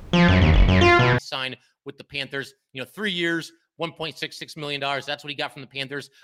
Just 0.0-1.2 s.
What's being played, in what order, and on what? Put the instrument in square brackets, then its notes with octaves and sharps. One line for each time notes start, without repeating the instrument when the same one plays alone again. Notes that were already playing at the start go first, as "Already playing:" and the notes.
[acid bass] F3
F#2
D#2
F#1
F#2
F4
B2